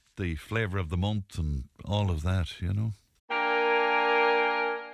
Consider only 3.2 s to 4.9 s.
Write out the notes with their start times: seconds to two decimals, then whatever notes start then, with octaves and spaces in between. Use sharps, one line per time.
3.30 A#3 D4 A#4 G5 G#5